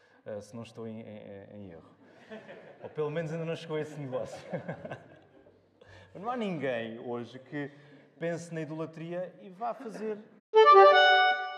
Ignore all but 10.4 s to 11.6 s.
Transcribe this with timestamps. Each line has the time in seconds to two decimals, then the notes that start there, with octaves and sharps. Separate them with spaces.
10.56 A4
10.65 D5
10.74 G4
10.83 D5
10.93 F#5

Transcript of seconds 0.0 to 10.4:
Eh, se não estou em, em, em erro. Ou pelo menos ainda não chegou a esse negócio. Não há ninguém hoje que pense na idolatria e vá fazer